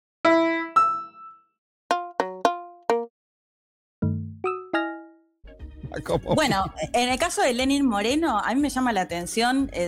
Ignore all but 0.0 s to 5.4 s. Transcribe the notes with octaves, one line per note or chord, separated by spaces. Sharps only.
E4
E6
F4
F#3
F4
A#3
G2 D#3 A3
F#4 D#6 E6
E4 D#5 G#5 F6 A#6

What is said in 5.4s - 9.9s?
Como Bueno, en el caso de Lenin Moreno, a mí me llama la atención, eh,